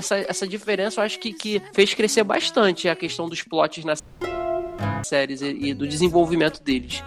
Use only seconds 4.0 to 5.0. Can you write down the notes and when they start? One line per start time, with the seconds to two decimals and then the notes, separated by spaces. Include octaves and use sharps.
4.21 F4 E5
4.78 G#2 C#3 E3